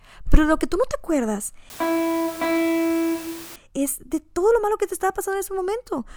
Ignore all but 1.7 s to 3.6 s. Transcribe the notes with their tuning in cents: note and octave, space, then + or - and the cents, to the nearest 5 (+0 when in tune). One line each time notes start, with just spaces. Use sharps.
E4 +5
E4 +5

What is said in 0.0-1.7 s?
Pero lo que tú no te acuerdas